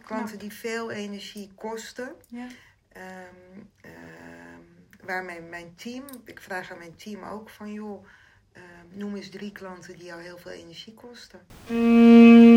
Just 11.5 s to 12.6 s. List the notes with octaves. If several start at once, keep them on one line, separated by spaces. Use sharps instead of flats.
A#3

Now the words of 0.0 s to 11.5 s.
Klanten die veel energie kosten. Ja, Ehm, waar mijn, mijn team, ik vraag aan mijn team ook van joh, ehm, noem eens drie klanten die jou heel veel energie kosten.